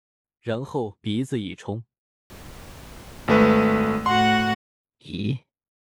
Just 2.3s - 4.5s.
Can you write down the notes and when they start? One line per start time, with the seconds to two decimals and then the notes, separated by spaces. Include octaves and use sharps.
3.28 G#1 A3 B4
4.06 A2 F#4 F#5 C6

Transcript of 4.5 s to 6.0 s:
咦，